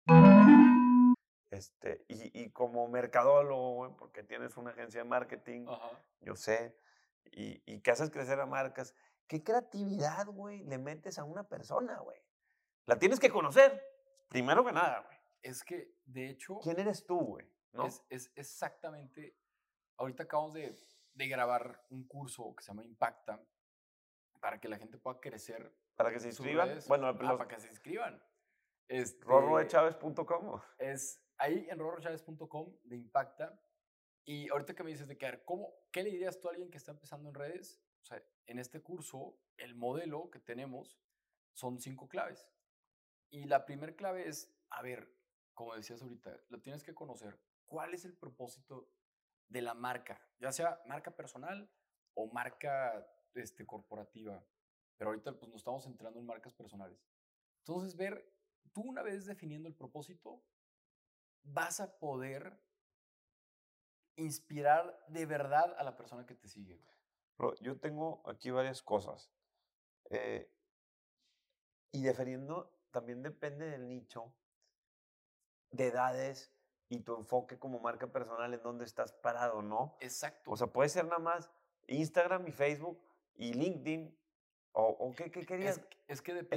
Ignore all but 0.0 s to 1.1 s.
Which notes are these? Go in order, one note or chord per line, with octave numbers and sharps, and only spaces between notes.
E3 B3
G3
B3
G#3
B3 D4
B3 D#4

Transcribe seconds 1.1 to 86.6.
este, y, y como mercadólogo, porque tienes una agencia de marketing, yo sé, y, y que haces crecer a marcas, ¿qué creatividad, güey, le metes a una persona, güey? La tienes que conocer, primero que nada, güey. Es que, de hecho... ¿Quién eres tú, güey? ¿No? Es, es, exactamente... Ahorita acabamos de, de grabar un curso que se llama Impacta para que la gente pueda crecer. Para que se inscriban. Bueno, ah, para que se inscriban. Este, Rorrodechaves.com. Es ahí en rorrochaves.com de Impacta. Y ahorita que me dices de que, ¿cómo, ¿qué le dirías tú a alguien que está empezando en redes? O sea, en este curso, el modelo que tenemos son cinco claves. Y la primera clave es, a ver, como decías ahorita, lo tienes que conocer. ¿Cuál es el propósito de la marca? Ya sea marca personal o marca este, corporativa. Pero ahorita pues nos estamos centrando en marcas personales. Entonces, ver, tú una vez definiendo el propósito, vas a poder inspirar de verdad a la persona que te sigue. Yo tengo aquí varias cosas. Eh, y definiendo, también depende del nicho, de edades y tu enfoque como marca personal en dónde estás parado, ¿no? Exacto. O sea, puede ser nada más Instagram y Facebook y LinkedIn. ¿O, qué, querías? Es, que depende.